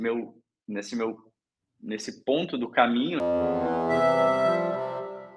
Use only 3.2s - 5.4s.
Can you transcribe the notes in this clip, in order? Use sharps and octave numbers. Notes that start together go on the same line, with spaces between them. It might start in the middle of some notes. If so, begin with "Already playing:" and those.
Already playing: F2
E2
E3
C3 E5
G3
F3
C3